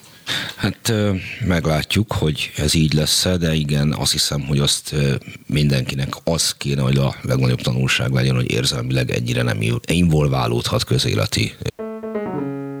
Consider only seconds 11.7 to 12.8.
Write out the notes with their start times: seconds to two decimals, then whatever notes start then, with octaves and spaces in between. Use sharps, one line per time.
11.79 A3
12.03 A3
12.15 G#3
12.26 F#3
12.33 D3
12.38 C#3